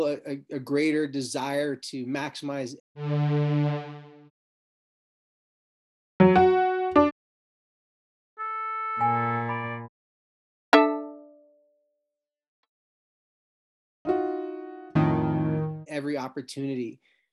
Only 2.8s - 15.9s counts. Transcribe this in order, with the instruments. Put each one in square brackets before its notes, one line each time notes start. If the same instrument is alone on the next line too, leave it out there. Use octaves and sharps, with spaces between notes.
[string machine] D3
[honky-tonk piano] F#3
F#4
D4
[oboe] A4
[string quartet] A#2 [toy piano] G#5
[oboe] D5 [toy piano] B5
[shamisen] D4 A4 E5
[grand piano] D#4 F4 F#4
[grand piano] F2 A2 [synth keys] D#3